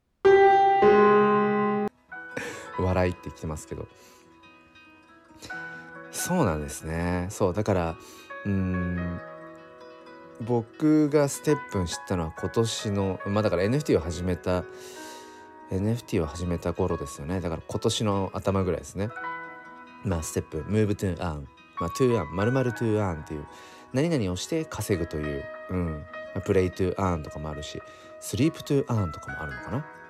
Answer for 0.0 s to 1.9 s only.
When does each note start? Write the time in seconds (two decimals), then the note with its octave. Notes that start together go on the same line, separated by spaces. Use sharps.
0.25 G4
0.82 G#3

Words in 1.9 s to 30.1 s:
笑いって来てますけど。そうなんですね。そうだからうん 僕がステップン知ったのは今年のまあだから NFT を始めた NFT を始めた頃ですよね。だから今年の頭ぐらいですね。まあステップン Move to Earn まあ to Earn まるまる to Earn っていう 何々をして稼ぐという、うん、Play to Earn とかもあるし Sleep to Earn とかもあるのかな？